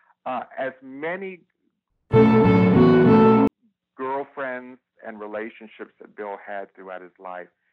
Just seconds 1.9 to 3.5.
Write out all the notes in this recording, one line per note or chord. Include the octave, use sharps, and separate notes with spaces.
B2 A3 C#4 A4
A2 F#3 C#4 A4
A2 E3 B3 F#4
B2 A3 C#4 A4